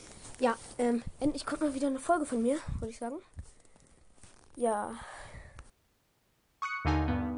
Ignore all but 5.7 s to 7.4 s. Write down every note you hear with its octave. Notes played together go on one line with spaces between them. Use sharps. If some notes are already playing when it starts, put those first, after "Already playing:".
C#6 D#6 F#6 C#7
D#2 D3 D#4 G#5
G2 B3